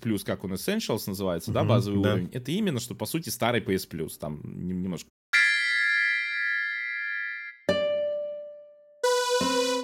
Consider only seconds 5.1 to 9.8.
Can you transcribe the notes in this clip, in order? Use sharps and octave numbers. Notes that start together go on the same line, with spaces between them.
F6 G#6 A6 B6 C7 D7
D5
B4
C4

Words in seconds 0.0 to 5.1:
Plus, как он Essentials называется, mm-hmm, да, базовый да. уровень, это именно, что, по сути, старый PS Plus. Там немножко